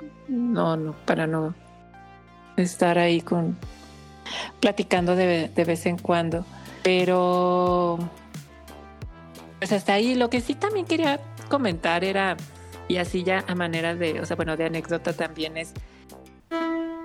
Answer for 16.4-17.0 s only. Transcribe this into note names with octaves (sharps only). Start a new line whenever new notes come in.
E4